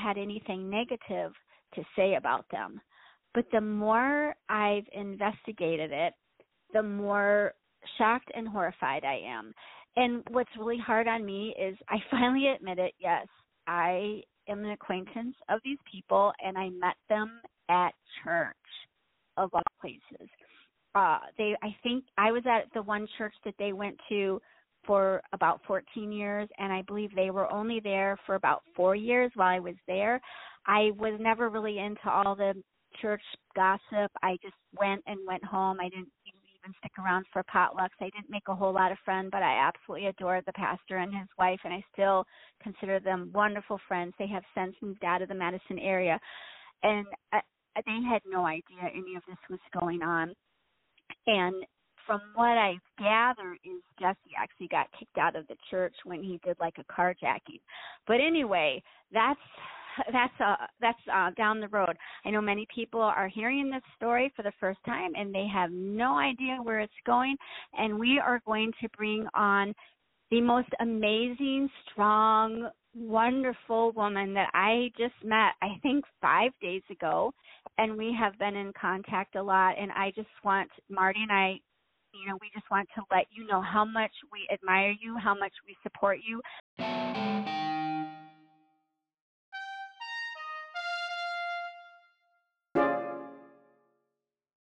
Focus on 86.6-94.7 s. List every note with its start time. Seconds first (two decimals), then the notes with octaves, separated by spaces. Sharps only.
86.79 F#3 B3 E5 F#5 A5
87.15 G#3 A3 A4 G5
87.46 D#4 G5
89.53 G5
90.01 A#5
90.35 D#5
90.73 F5
91.09 F5
92.75 C#4 F4 G#4 D5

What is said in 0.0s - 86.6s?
had anything negative to say about them. But the more I've investigated it, the more shocked and horrified I am. And what's really hard on me is I finally admit it, yes, I am an acquaintance of these people and I met them at church of all places. Uh they I think I was at the one church that they went to for about 14 years and I believe they were only there for about 4 years while I was there. I was never really into all the church gossip. I just went and went home. I didn't even stick around for potlucks. I didn't make a whole lot of friends, but I absolutely adore the pastor and his wife, and I still consider them wonderful friends. They have since moved out of the Madison area, and I, they had no idea any of this was going on. And from what I gather is Jesse actually got kicked out of the church when he did like a carjacking. But anyway, that's that's uh that's uh down the road. I know many people are hearing this story for the first time and they have no idea where it's going and we are going to bring on the most amazing, strong, wonderful woman that I just met, I think 5 days ago, and we have been in contact a lot and I just want Marty and I you know, we just want to let you know how much we admire you, how much we support you,